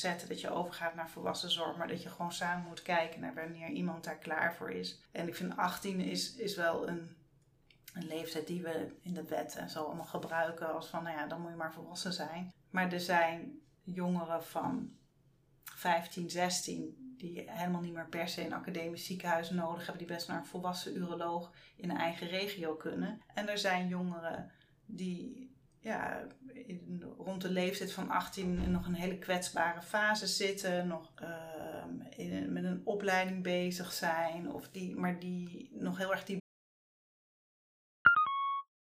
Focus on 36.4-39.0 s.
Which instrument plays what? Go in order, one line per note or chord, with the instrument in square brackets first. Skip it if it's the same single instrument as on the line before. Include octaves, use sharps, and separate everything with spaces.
[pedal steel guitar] F6
D#6
C#6